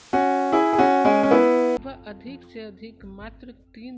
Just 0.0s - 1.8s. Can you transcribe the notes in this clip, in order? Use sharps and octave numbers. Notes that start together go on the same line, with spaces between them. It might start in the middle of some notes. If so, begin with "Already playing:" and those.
C#4 F#4
E4 G#4
G#4
C#4 F#4
G#3 C#4
C#4
B3 E4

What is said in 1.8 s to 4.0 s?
वह अधिक से अधिक मात्र तीन